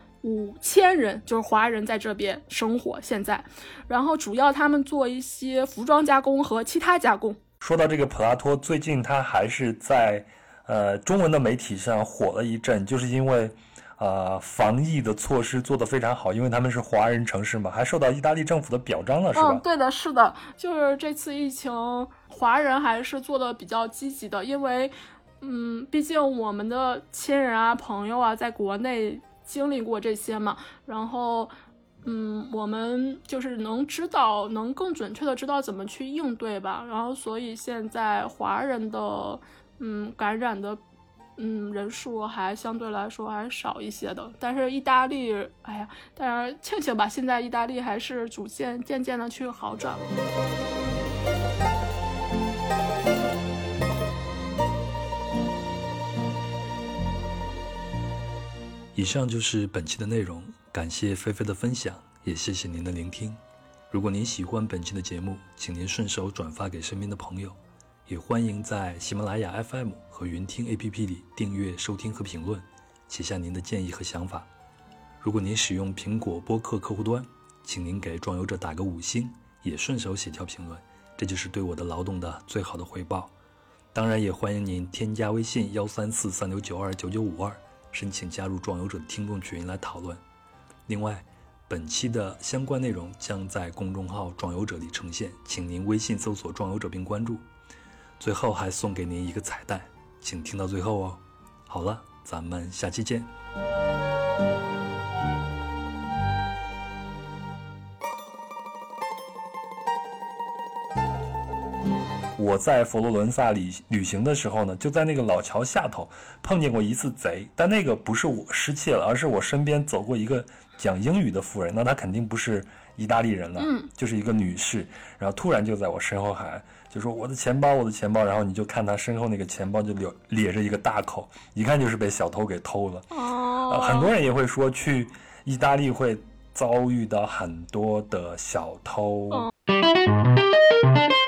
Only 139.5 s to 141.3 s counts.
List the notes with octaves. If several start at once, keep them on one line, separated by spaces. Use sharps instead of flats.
G3
E4
F#4
G#2
B2
G4
D#5
A#4
C3
D4
C5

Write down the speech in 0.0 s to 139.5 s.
五千人，就是华人在这边生活。现在，然后主要他们做一些服装加工和其他加工。说到这个普拉托，最近他还是在呃中文的媒体上火了一阵，就是因为。呃，防疫的措施做得非常好，因为他们是华人城市嘛，还受到意大利政府的表彰了，是吧？嗯，对的，是的，就是这次疫情，华人还是做的比较积极的，因为，嗯，毕竟我们的亲人啊、朋友啊，在国内经历过这些嘛，然后，嗯，我们就是能知道，能更准确的知道怎么去应对吧，然后，所以现在华人的，嗯，感染的。嗯，人数还相对来说还是少一些的，但是意大利，哎呀，但是庆幸吧，现在意大利还是逐渐渐渐的去好转了。以上就是本期的内容，感谢菲菲的分享，也谢谢您的聆听。如果您喜欢本期的节目，请您顺手转发给身边的朋友。也欢迎在喜马拉雅 FM 和云听 APP 里订阅、收听和评论，写下您的建议和想法。如果您使用苹果播客客户端，请您给壮游者打个五星，也顺手写条评论，这就是对我的劳动的最好的回报。当然，也欢迎您添加微信幺三四三六九二九九五二，申请加入壮游者的听众群来讨论。另外，本期的相关内容将在公众号“壮游者”里呈现，请您微信搜索“壮游者”并关注。最后还送给您一个彩蛋，请听到最后哦。好了，咱们下期见。我在佛罗伦萨旅旅行的时候呢，就在那个老桥下头碰见过一次贼，但那个不是我失窃了，而是我身边走过一个讲英语的妇人，那她肯定不是意大利人了，嗯，就是一个女士，然后突然就在我身后喊。就说我的钱包，我的钱包，然后你就看他身后那个钱包就咧咧着一个大口，一看就是被小偷给偷了。哦，很多人也会说去意大利会遭遇到很多的小偷，